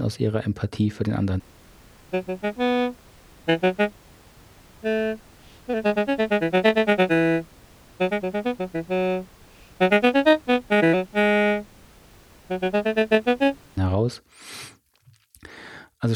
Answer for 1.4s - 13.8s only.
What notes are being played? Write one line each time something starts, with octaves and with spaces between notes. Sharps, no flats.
F#3
F#3
G#3
B3
E3
F#3
G#3
A3
B3
A3
G#3
G#3
C#4
A3
G#3
E3
F#3
A3
A3
G#3
F#3
E3
F#3
G#3
F#3
G#3
B3
F#3
E3
F#3
F#3
G#3
B3
C#4
D#4
B3
G#3
E3
F#3
G#3
F#3
F#3
G#3
A3
A3
A3
B3
C#4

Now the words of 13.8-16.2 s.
heraus. Also